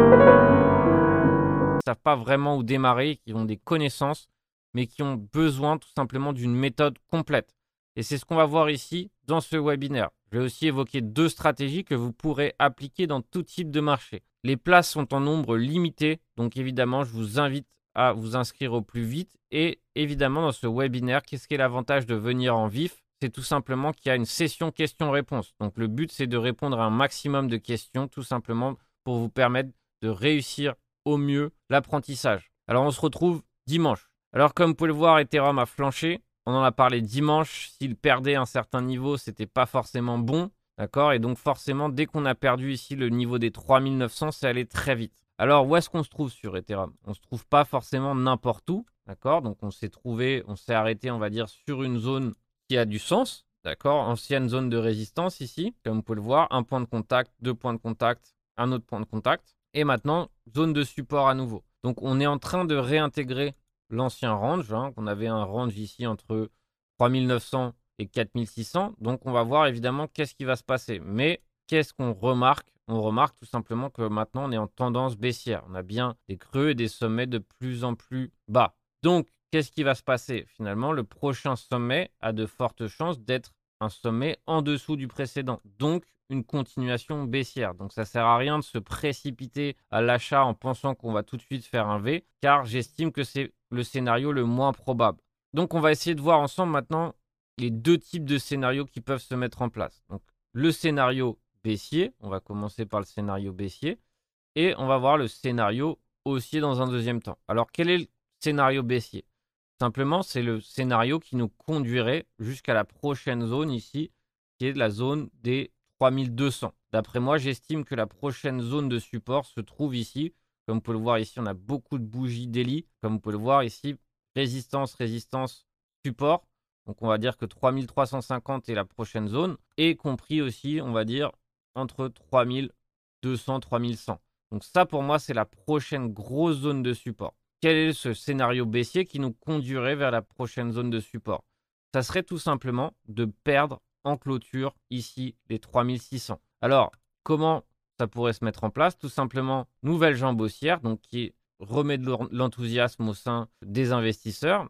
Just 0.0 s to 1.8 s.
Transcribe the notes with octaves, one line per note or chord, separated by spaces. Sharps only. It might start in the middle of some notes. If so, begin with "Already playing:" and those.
Already playing: G1 E3 A#3 G4 A#4
B3 B4
C#5
B3 B4
F#2
E3
G1
B3